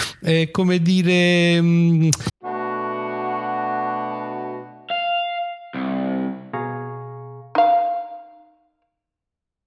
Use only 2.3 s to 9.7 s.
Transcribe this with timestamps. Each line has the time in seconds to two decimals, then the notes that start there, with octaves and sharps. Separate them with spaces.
2.43 B2 A3 D4 F#4
4.91 F5
5.74 C2
6.53 B2 G#4 F5 A#5 C#6
7.55 D#4 F5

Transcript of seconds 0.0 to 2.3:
è come dire, mm,